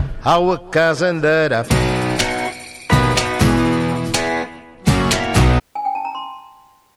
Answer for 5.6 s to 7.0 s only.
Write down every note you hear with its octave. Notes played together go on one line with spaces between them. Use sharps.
G#5
G5
A5
A#5
C6